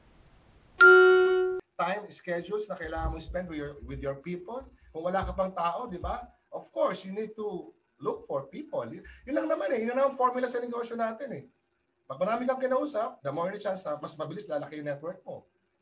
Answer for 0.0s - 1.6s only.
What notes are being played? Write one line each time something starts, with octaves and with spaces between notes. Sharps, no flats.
F#4 F6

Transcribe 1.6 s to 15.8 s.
time schedules na kailangan mo spend with your, with your people. Kung wala ka pang tao, di ba? Of course, you need to look for people. Yun lang naman eh. Yun ang formula sa negosyo natin eh. Pag marami kang kinausap, the more the chance na mas mabilis lalaki yung network mo.